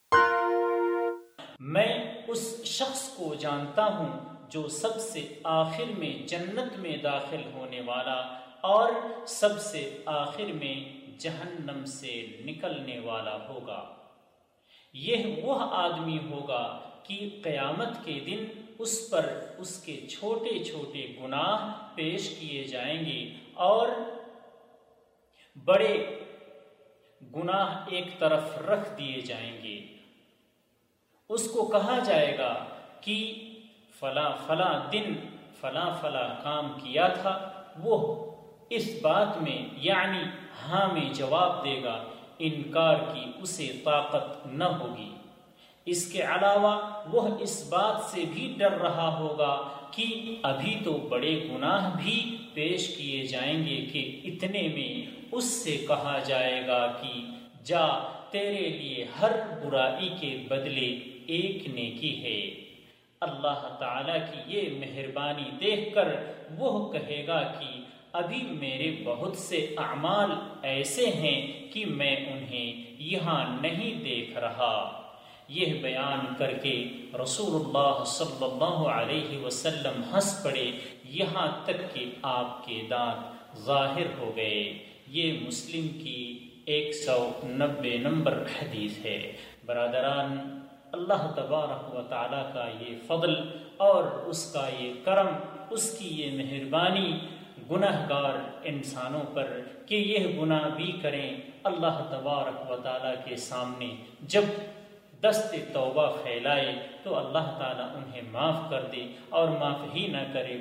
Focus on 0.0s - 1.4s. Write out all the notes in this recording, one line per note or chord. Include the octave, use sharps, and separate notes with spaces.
F4 A#4 C6 F#6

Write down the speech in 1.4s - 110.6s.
میں اس شخص کو جانتا ہوں جو سب سے آخر میں جنت میں داخل ہونے والا اور سب سے آخر میں جہنم سے نکلنے والا ہوگا۔ یہ وہ آدمی ہوگا کہ قیامت کے دن اس پر اس کے چھوٹے چھوٹے گناہ پیش کیے جائیں گے اور بڑے گناہ ایک طرف رکھ دیے جائیں گے۔ اس کو کہا جائے گا کہ فلاں فلاں دن فلاں فلاں کام کیا تھا، وہ اس بات میں یعنی ہاں میں جواب دے گا، انکار کی اسے طاقت نہ ہوگی۔ اس کے علاوہ وہ اس بات سے بھی ڈر رہا ہوگا کہ ابھی تو بڑے گناہ بھی پیش کیے جائیں گے کہ اتنے میں اس سے کہا جائے گا کہ جا، تیرے لیے ہر برائی کے بدلے ایک نیکی ہے۔ اللہ تعالی کی یہ مہربانی دیکھ کر وہ کہے گا کہ ابھی میرے بہت سے اعمال ایسے ہیں کہ میں انہیں یہاں نہیں دیکھ رہا۔ یہ بیان کر کے رسول اللہ صلی اللہ علیہ وسلم ہنس پڑے، یہاں تک کہ آپ کے دانت ظاہر ہو گئے۔ یہ مسلم کی ایک سو نبے نمبر حدیث ہے۔ برادران، اللہ تبارک و تعالیٰ کا یہ فضل اور اس کا یہ کرم، اس کی یہ مہربانی گناہ گار انسانوں پر کہ یہ گناہ بھی کریں، اللہ تبارک و تعالیٰ کے سامنے جب دست توبہ پھیلائے تو اللہ تعالیٰ انہیں معاف کر دے اور معاف ہی نہ کرے